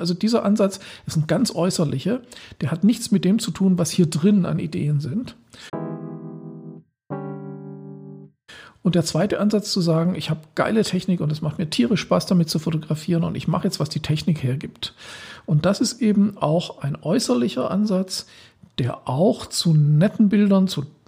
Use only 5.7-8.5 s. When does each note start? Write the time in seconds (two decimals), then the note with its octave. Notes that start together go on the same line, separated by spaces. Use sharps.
5.73 D#3 E3 G#3 B3 E4 G4
7.10 D3 G3 C#4 G4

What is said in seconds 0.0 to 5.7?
Also dieser Ansatz ist ein ganz äußerlicher, der hat nichts mit dem zu tun, was hier drin an Ideen sind.